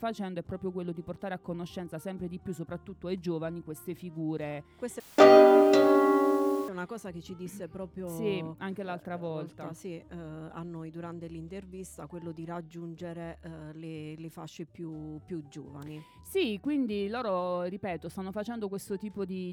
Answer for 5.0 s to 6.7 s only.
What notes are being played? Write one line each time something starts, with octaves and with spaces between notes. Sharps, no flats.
B3 D4 G4 D#5 F5
C#4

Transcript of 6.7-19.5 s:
è una cosa che ci disse proprio Sì, anche l'altra eh, volta. sì, eh, a noi durante l'intervista, quello di raggiungere eh, le, le fasce più, più giovani. Sì, quindi loro, ripeto, stanno facendo questo tipo di,